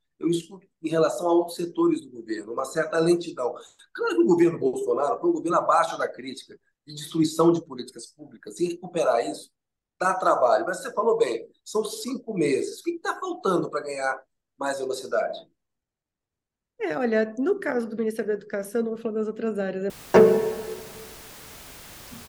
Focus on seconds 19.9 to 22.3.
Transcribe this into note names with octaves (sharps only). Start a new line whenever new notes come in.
F#3 G#3 A3 A4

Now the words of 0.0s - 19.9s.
eu escuto em relação a outros setores do governo, uma certa lentidão. Claro que o governo Bolsonaro foi um governo abaixo da crítica, de destruição de políticas públicas, e recuperar isso dá trabalho. Mas você falou bem, são cinco meses. O que está faltando para ganhar mais velocidade? É, olha, no caso do Ministério da Educação, não vou falar das outras áreas, né,